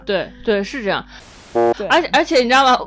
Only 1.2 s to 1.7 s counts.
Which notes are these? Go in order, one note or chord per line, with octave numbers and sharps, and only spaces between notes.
A#2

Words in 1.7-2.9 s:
而且而且你知道吗？